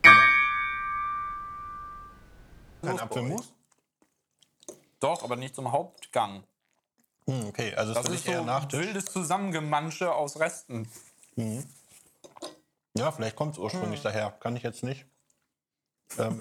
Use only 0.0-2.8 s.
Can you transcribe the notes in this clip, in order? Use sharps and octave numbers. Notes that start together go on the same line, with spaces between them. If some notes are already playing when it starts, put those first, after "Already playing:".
D6 G6 G#6 A#6 C#7 D7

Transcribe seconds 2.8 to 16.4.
keinen Apfelmus? Doch, aber nicht zum Hauptgang. Hm, okay, also ist Das ist eher so Nachtisch. wildes Zusammengemansche aus Resten. Ja, vielleicht kommt es ursprünglich daher. Kann ich jetzt nicht ähm,